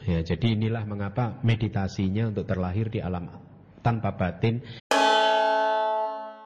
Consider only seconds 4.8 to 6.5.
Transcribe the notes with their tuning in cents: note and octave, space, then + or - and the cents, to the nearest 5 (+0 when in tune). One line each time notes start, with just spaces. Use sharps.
A3 -20 C#4 +0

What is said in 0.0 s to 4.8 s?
Ya, jadi inilah mengapa meditasinya untuk terlahir di alam tanpa batin